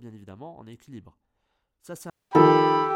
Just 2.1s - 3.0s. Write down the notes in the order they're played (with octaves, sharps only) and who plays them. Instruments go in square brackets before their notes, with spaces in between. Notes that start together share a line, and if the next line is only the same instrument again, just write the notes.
[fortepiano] D#3 F3 [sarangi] G4 [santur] A4 [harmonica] B5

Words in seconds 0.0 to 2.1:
bien évidemment en équilibre. Ça c'est